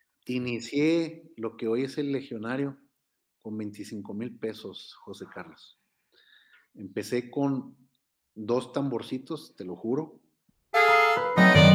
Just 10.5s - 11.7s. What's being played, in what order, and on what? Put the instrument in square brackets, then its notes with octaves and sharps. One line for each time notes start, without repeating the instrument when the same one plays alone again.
[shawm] G#4 [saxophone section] A4 F5
[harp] A#5
B4
[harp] F#3 A3 C4 [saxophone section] B3 D#5 [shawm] D#4
[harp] F#2 D#3 C4 [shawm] D5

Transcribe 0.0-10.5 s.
Inicié lo que hoy es el legionario con 25 mil pesos, José Carlos. Empecé con dos tamborcitos, te lo juro,